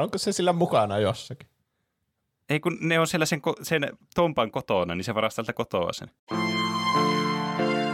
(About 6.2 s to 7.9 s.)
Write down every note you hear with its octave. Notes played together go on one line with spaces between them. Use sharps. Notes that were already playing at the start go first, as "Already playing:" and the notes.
A2 F3 A3 C6
D3 F3 A3
D3 A3 F4 C5 F5